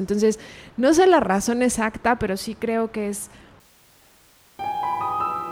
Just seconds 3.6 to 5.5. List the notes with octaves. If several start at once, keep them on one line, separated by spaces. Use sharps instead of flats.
G5
G#5
B5
D#6
E6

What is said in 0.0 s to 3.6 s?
Entonces, no sé la razón exacta, pero sí creo que es